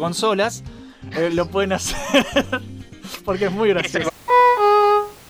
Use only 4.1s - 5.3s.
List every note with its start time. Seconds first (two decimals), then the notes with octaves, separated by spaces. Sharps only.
4.29 B4
4.60 G#4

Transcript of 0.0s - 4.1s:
consolas, eh, lo pueden hacer porque es muy Soy, gracioso.